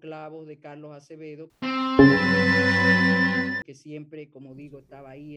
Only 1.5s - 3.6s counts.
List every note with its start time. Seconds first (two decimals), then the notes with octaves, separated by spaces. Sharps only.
1.63 C4
1.99 G2 C#3 F#3 B4 A6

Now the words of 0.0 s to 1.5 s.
clavos de Carlos Acevedo,